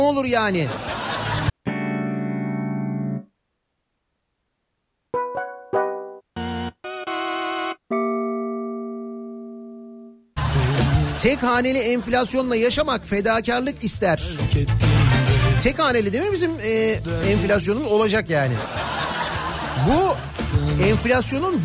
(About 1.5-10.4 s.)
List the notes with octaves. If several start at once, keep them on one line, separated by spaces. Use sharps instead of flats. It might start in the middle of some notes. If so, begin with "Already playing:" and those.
C#3 G3 A3 D4 F#4
B4
C#5 F#5
G4 B4 D#5 F#5 D6
F2 A#3 F#5
F#4 D#5
E4 F#4 D#5 F#5 C6 C#6
A#3 G4 E5 D6 C#7